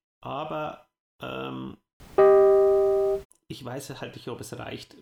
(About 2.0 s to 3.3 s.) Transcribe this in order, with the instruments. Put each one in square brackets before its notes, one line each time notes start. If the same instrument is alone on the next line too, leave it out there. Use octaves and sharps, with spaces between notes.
[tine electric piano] G4 D#5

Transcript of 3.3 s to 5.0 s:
ich weiß halt nicht, ob es reicht.